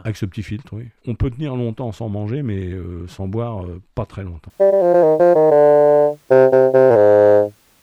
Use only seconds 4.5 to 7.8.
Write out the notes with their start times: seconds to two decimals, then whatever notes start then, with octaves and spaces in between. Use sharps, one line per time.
4.60 G3
4.72 G3
4.82 F3
4.94 F3
5.03 D#3
5.19 F3
5.35 D#3
5.51 D3
6.30 C3
6.52 C3
6.74 C3
6.91 A#2
6.96 G#2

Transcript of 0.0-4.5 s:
Avec ce petit filtre, oui. On peut tenir longtemps sans manger, mais euh, sans boire euh, pas très longtemps.